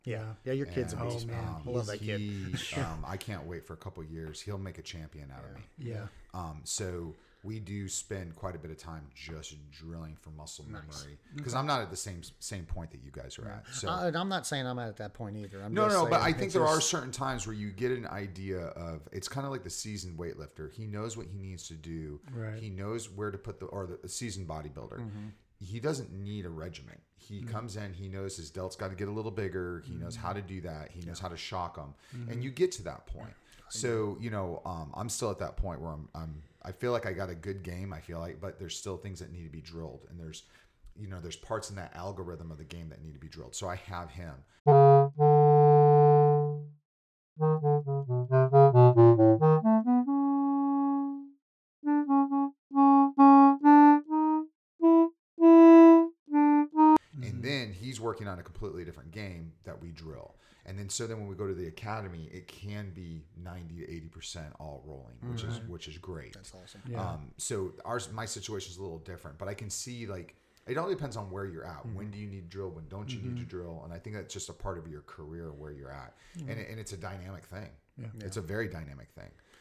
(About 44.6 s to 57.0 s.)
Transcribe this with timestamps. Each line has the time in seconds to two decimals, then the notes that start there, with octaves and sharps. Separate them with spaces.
44.67 D3
44.72 C#3
45.17 D3
47.39 D#3
47.61 D3
47.85 C#3
48.07 B2
48.29 C3
48.51 C#3
48.73 B2
48.96 A#2
49.17 A2
49.40 D#3
49.62 A3
49.84 B3
50.07 C#4
51.85 D4
52.07 C#4
52.29 C#4
52.73 C#4
53.19 C#4
53.63 D4
54.08 D#4
54.82 E4
55.41 E4
56.30 D4
56.75 D#4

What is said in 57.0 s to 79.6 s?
and mm-hmm. then he's working on a completely different game that we drill. And then so then when we go to the academy it can be 90 to 80 percent all rolling which is mm-hmm. which is great. That's awesome. Um, yeah. um so ours my situation is a little different but i can see like it all depends on where you're at. When mm-hmm. do you need to drill? When don't you need to drill? And i think that's just a part of your career where you're at. And, it, and it's a dynamic thing. Yeah. it's a very dynamic thing.